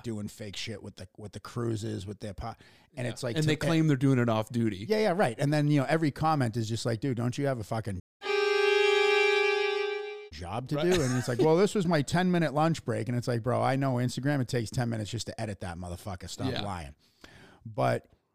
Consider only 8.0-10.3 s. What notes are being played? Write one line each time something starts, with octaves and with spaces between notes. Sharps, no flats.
G4 G#4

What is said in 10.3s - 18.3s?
job to do? And it's like, well, this was my ten minute lunch break, and it's like, bro, I know Instagram. It takes ten minutes just to edit that motherfucker. Stop Yeah. lying. But,